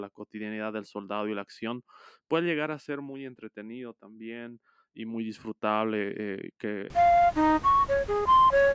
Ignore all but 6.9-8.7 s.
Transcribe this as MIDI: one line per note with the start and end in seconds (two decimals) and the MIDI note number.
6.96 7.29 77
7.36 7.57 63
7.64 7.83 85
7.88 8.02 73
8.08 8.25 68
8.27 8.51 84
8.52 8.69 73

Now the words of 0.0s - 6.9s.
la cotidianidad del soldado y la acción, puede llegar a ser muy entretenido también y muy disfrutable eh, que